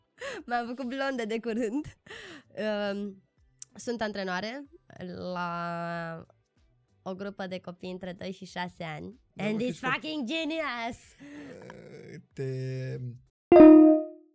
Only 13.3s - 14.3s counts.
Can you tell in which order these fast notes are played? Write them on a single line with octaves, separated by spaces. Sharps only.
F4 D#5 D#4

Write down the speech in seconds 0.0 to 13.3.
M-am făcut blondă de curând. Um, Sunt antrenoare la o grupă de copii între 2 și 6 ani. Da, And mă, it's ești foarte- fucking genius! Uh, Te...